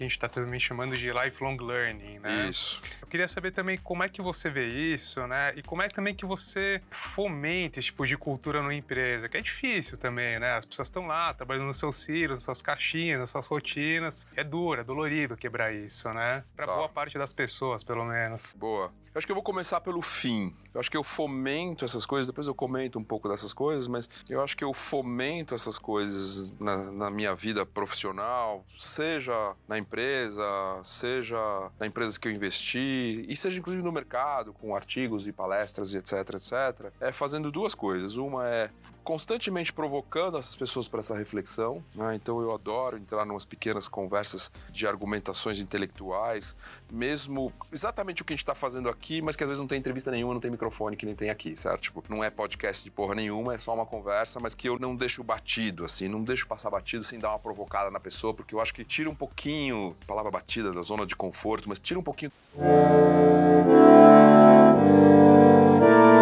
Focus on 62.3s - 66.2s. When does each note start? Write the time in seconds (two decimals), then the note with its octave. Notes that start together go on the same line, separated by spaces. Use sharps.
62.54 F2 D3 F3
63.62 D2 D3 A3 C4 E4
64.70 G2 D3 G3 A#3
65.78 A#2 A3 E4 A#4 D5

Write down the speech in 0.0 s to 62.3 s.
gente está também chamando de lifelong learning, né. Isso. Eu queria saber também como é que você vê isso, né? E como é também que você fomenta esse tipo de cultura numa empresa, que é difícil também, né? As pessoas estão lá, trabalhando nos seus silos, nas suas caixinhas, nas suas rotinas. É duro, é dolorido quebrar isso, né? Para tá. boa parte das pessoas, pelo menos. Boa. Eu acho que eu vou começar pelo fim. Eu acho que eu fomento essas coisas, depois eu comento um pouco dessas coisas, mas eu acho que eu fomento essas coisas na, na minha vida profissional, seja na empresa, seja na empresa que eu investi, e seja inclusive no mercado, com artigos e palestras e etc, etc. É fazendo duas coisas. Uma é constantemente provocando essas pessoas para essa reflexão. Né? Então eu adoro entrar em umas pequenas conversas de argumentações intelectuais, mesmo exatamente o que a gente está fazendo aqui, mas que às vezes não tem entrevista nenhuma, não tem microfone que nem tem aqui, certo? Tipo, não é podcast de porra nenhuma, é só uma conversa, mas que eu não deixo batido, assim, não deixo passar batido sem dar uma provocada na pessoa, porque eu acho que tira um pouquinho, palavra batida, da zona de conforto, mas tira um pouquinho